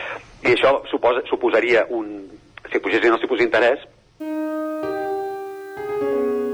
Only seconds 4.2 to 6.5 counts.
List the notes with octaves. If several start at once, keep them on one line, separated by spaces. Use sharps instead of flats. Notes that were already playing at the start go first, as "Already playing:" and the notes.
Already playing: D#4
G4
G#4
G#4
C#4
B3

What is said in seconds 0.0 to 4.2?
I això suposa, suposaria un... Si pugessin els tipus d'interès,